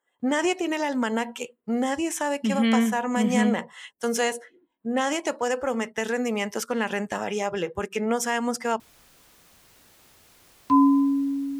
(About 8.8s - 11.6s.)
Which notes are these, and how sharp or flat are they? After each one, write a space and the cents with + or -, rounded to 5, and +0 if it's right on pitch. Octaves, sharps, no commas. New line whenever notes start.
C#4 +0 B5 +45